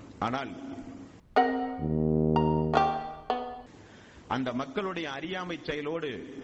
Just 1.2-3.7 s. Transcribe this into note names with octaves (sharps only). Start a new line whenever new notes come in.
C4 A#4 F#5
D#2
A#5
D#3 F4 G4
B3